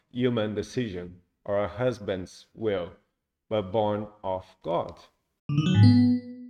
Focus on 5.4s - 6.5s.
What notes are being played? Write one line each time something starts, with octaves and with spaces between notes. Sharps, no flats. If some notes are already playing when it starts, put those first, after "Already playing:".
D3
D#3
F#3
G#2
B3